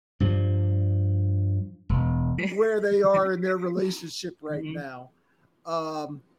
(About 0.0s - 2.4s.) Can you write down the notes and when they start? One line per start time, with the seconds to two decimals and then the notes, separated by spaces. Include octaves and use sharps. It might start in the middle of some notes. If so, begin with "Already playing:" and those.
0.20 G2 F3
1.89 E1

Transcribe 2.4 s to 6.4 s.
where they are in their relationship right mm-hmm. now. Um,